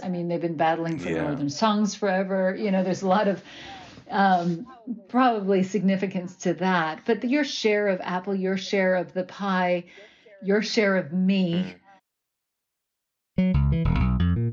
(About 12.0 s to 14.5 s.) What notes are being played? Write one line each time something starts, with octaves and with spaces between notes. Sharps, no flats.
F#3
C#2
E3
E1
B1
F2
A#2